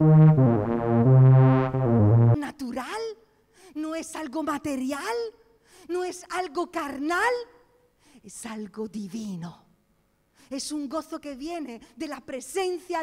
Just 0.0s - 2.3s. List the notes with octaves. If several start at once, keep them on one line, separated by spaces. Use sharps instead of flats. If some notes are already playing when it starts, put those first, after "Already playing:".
Already playing: D#3
C3
A#2
G#2
A#2
C3
C3
A#2
G#2
A#2